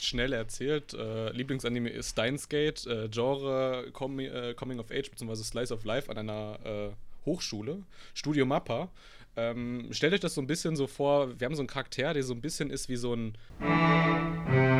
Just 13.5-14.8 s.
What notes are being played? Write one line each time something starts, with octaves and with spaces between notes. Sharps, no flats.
D3 E3
C3